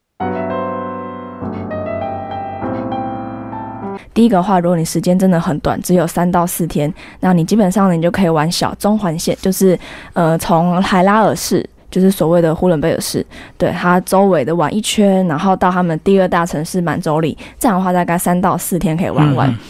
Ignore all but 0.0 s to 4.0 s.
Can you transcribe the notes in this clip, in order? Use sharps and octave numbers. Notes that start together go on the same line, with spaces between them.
G2 F#3 B3 F#5
E5
C5
G1 F#2 F#3 A3
D#5
E5
G5
G5
B1 A2 G3 C4
G5
A5
G3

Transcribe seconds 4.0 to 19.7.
第一个话，如果你时间真的很短，只有三到四天，那你基本上你就可以玩小中环线，就是呃从海拉尔市。就是所谓的呼伦贝尔市，对它周围的玩一圈，然后到他们第二大城市满洲里，这样的话大概三到四天可以玩完。